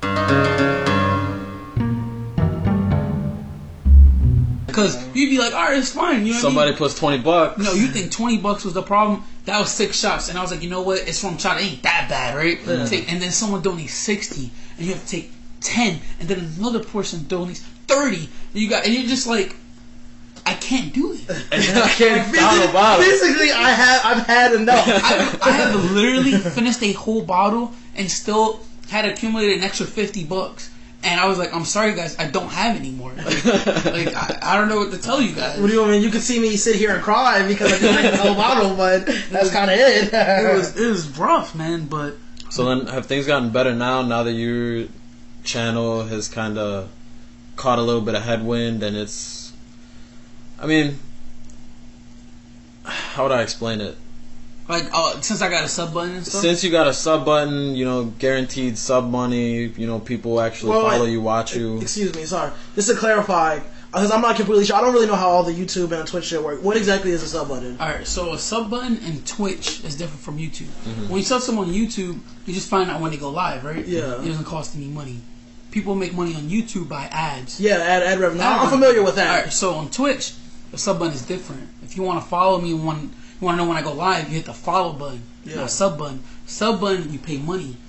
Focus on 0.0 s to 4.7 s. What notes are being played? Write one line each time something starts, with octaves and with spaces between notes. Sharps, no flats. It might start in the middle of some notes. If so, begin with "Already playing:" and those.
G2
D#4
C#3
F3
C#3
G2
A#2 A#3
F#2 D#3 E3
G2 G3 A3
E2 D3 G#3
C#2 F#3
D4
F2 B2
B3